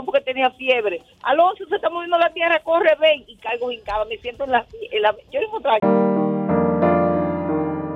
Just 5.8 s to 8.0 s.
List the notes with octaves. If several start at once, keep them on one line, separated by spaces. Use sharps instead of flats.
D#3 G3 A#3
D#3
F2 A#3 D4
F2 D4 F4
D#3
D#3